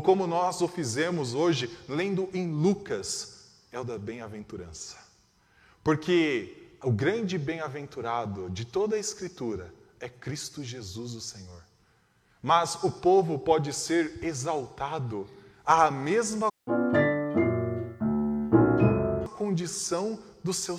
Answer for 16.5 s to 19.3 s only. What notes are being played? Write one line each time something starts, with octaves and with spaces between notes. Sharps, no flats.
B3 C#4 F4 D5
D3 D5 A6 B6
F#2 A#2 C7
D2
D#1 B1 D#3 C#4 D#4 F4
C#2 F#2 C3 A4 D#7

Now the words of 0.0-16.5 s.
como nós o fizemos hoje, lendo em Lucas, é o da bem-aventurança. Porque o grande bem-aventurado de toda a Escritura é Cristo Jesus, o Senhor. Mas o povo pode ser exaltado à mesma